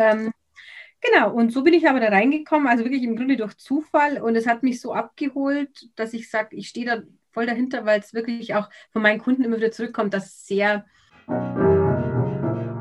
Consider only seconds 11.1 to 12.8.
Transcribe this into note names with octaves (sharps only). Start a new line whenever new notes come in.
B2 F#3 C#4 F#4
F#2 E3 G3 C#4 G4
C#2 B2 A#3
C#2 C#3 F#3
A#1 A#2 A#3 E4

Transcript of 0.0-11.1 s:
ähm, Genau, und so bin ich aber da reingekommen, also wirklich im Grunde durch Zufall. Und es hat mich so abgeholt, dass ich sage, ich stehe da voll dahinter, weil es wirklich auch von meinen Kunden immer wieder zurückkommt, dass sehr